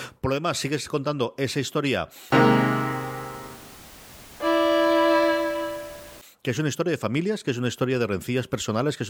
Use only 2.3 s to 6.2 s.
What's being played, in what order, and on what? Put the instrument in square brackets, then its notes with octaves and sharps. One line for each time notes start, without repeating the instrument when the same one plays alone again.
[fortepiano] C3 D#3 G#3 A#3
[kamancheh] E4 D5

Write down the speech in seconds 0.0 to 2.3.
Por lo demás, sigues contando esa historia,